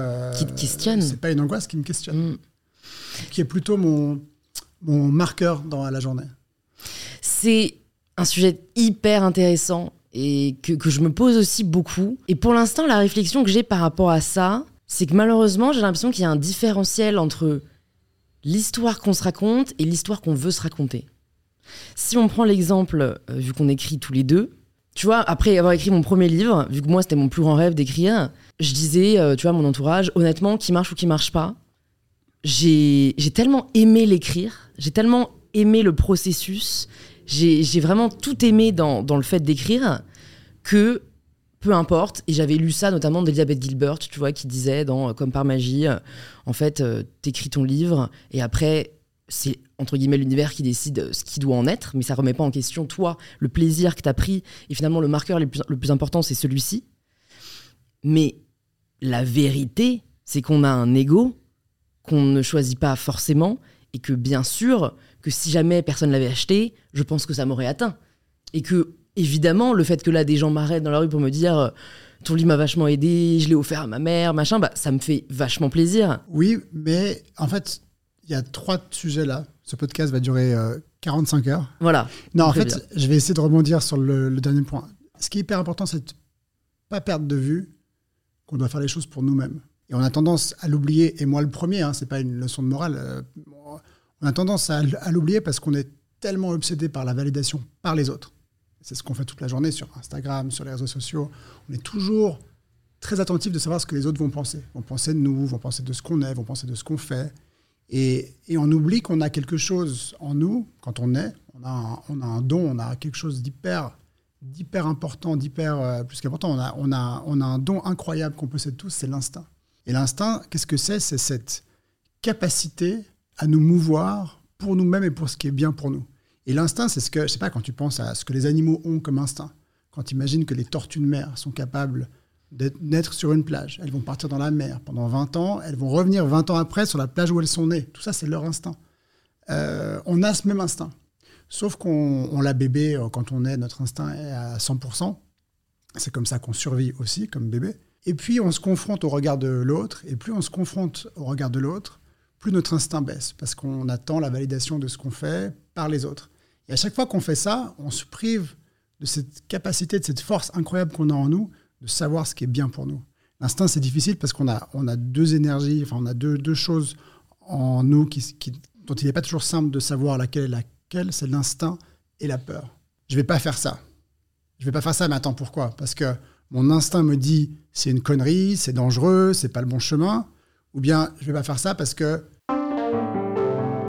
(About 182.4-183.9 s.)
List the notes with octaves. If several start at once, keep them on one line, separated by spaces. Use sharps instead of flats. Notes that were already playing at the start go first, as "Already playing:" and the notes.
C4 D4
D4
A#3
A2
G3
C3 A4
A2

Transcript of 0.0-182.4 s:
Euh, qui te questionne. C'est pas une angoisse qui me questionne. Mm qui est plutôt mon, mon marqueur dans la journée. C'est un sujet hyper intéressant et que, que je me pose aussi beaucoup. Et pour l'instant, la réflexion que j'ai par rapport à ça, c'est que malheureusement, j'ai l'impression qu'il y a un différentiel entre l'histoire qu'on se raconte et l'histoire qu'on veut se raconter. Si on prend l'exemple, euh, vu qu'on écrit tous les deux, tu vois, après avoir écrit mon premier livre, vu que moi c'était mon plus grand rêve d'écrire, je disais, euh, tu vois, mon entourage, honnêtement, qui marche ou qui marche pas, j'ai tellement aimé l'écrire, j'ai tellement aimé le processus, j'ai vraiment tout aimé dans, le fait d'écrire que peu importe. Et j'avais lu ça notamment d'Elizabeth Gilbert, tu vois, qui disait dans Comme par magie, euh, en fait, euh, t'écris ton livre et après, c'est entre guillemets l'univers qui décide ce qui doit en être, mais ça remet pas en question toi, le plaisir que t'as pris. Et finalement, le marqueur le plus, le plus important, c'est celui-ci. Mais la vérité, c'est qu'on a un ego qu'on ne choisit pas forcément et que bien sûr que si jamais personne l'avait acheté, je pense que ça m'aurait atteint. Et que évidemment, le fait que là des gens m'arrêtent dans la rue pour me dire euh, ton livre m'a vachement aidé, je l'ai offert à ma mère, machin, bah ça me fait vachement plaisir. Oui, mais en fait, il y a trois sujets là. Ce podcast va durer 45 euh, heures. Voilà. Non, en fait, je vais essayer de rebondir sur le, le dernier point. Ce qui est hyper important, c'est de pas perdre de vue qu'on doit faire les choses pour nous-mêmes. Et on a tendance à l'oublier, et moi le premier, hein, c'est pas une leçon de morale, euh, on a tendance à, l'oublier parce qu'on est tellement obsédé par la validation par les autres. C'est ce qu'on fait toute la journée sur Instagram, sur les réseaux sociaux. On est toujours très attentif de savoir ce que les autres vont penser. Vont penser de nous, vont penser de ce qu'on est, vont penser de ce qu'on fait. Et, on oublie qu'on a quelque chose en nous, quand on est, on a un, on a un don, on a quelque chose d'hyper d'hyper important, d'hyper euh, plus qu'important. On a, on, a, on a un don incroyable qu'on possède tous, c'est l'instinct. Et l'instinct, qu'est-ce que c'est? C'est cette capacité à nous mouvoir pour nous-mêmes et pour ce qui est bien pour nous. Et l'instinct, c'est ce que, je sais pas, quand tu penses à ce que les animaux ont comme instinct, quand tu imagines que les tortues de mer sont capables de naître sur une plage, elles vont partir dans la mer pendant 20 ans, elles vont revenir 20 ans après sur la plage où elles sont nées. Tout ça, c'est leur instinct. Euh, on a ce même instinct. Sauf qu'on l'a bébé euh, quand on est, notre instinct est à 100%. C'est comme ça qu'on survit aussi, comme bébé. Et puis on se confronte au regard de l'autre, et plus on se confronte au regard de l'autre, plus notre instinct baisse, parce qu'on attend la validation de ce qu'on fait par les autres. Et à chaque fois qu'on fait ça, on se prive de cette capacité, de cette force incroyable qu'on a en nous, de savoir ce qui est bien pour nous. L'instinct, c'est difficile parce qu'on a, on a deux énergies, enfin on a deux, deux choses en nous qui, dont il n'est pas toujours simple de savoir laquelle est laquelle, c'est l'instinct et la peur. Je vais pas faire ça. Je vais pas faire ça, mais attends, pourquoi? Parce que mon instinct me dit c'est une connerie, c'est dangereux, c'est pas le bon chemin, ou bien je vais pas faire ça parce que